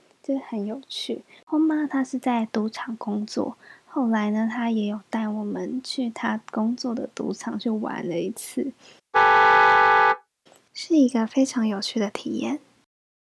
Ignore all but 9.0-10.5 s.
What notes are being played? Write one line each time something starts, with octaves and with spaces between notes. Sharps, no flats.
G4 A4 B4 G#5